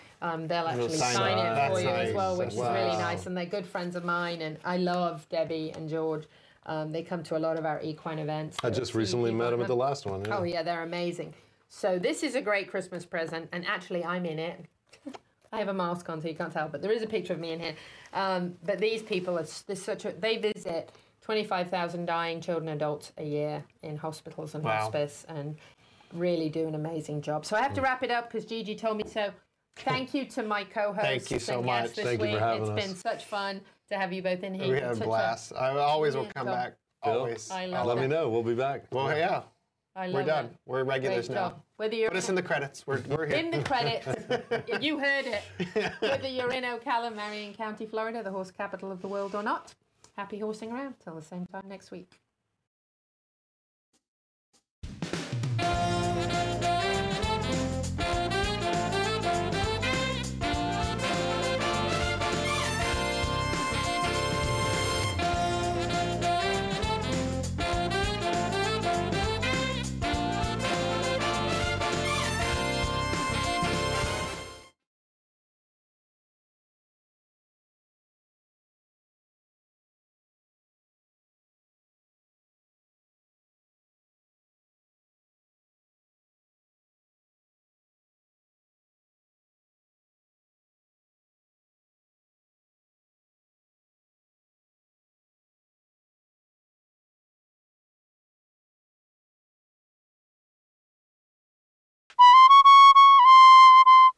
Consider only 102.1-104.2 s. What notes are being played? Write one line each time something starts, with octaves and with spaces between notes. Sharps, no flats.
B5
C6
C#6
C#6
C#6
B5
C6
C6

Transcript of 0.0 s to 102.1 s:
um, they'll actually sign sign, it. That's for you as well, which is really nice. And they're good friends of mine. And I love Debbie and George. Um, they come to a lot of our equine events. I just recently met them at the last one. Yeah. Oh yeah, they're amazing. So this is a great Christmas present, and actually I'm in it. I have a mask on, so you can't tell, but there is a picture of me in here. Um, but these people are there's such a they visit twenty five thousand dying children and adults a year in hospitals and Wow. hospice, and really do an amazing job. So I have to wrap it up because Gigi told me so. Thank you to my co-hosts Thank you so much. this Thank you for week. having It's us. It's been such fun to have you both in here. we It's had a blast. I always will come so- back. Always. I love Let that. me know. We'll be back. Well, yeah, I we're done. it. We're regulars Great now. job. Whether you're Put us in the credits. We're, we're here. in the credits. you heard it. Whether you're in Ocala, Marion County, Florida, the horse capital of the world or not. Happy horsing around. Till the same time next week.